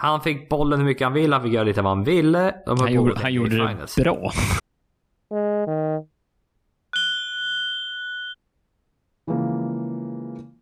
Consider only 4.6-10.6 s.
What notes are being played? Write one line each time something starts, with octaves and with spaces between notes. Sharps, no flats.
G#3
D#3
F#6 G7
C#3 E3 F3 G#3 A#3